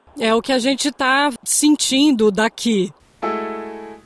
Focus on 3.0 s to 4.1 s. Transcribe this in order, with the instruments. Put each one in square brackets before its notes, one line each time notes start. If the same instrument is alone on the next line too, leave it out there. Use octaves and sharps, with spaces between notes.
[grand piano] G#3 A3 E4 F#4 G#4 A4